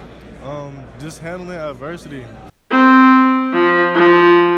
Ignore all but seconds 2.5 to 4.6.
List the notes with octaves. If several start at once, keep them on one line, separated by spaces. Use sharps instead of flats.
C4
F3
F3